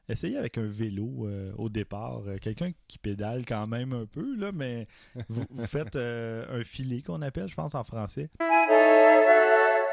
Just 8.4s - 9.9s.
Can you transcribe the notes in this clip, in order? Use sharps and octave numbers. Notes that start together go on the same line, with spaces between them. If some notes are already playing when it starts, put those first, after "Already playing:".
Already playing: E4
G#5
D#4 A4 C#5 E5
F#4 A4 C#5